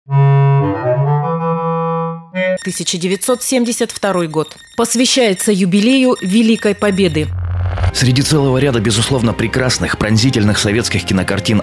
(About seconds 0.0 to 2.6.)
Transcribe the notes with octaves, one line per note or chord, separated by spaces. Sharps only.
C#3
G2
A2
B2
C#3
D3
E3
E3
E3
F#3